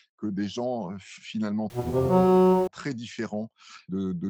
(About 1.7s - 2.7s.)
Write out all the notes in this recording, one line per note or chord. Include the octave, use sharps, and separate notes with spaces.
B2
E2
C3
F2
F#3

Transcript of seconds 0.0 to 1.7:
que des gens finalement